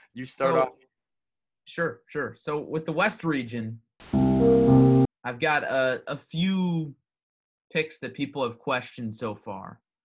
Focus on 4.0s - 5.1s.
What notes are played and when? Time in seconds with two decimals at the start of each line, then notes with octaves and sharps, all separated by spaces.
4.13 C2
4.40 A#3
4.68 C3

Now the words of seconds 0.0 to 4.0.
you start so, off. Sure, sure. So with the West region,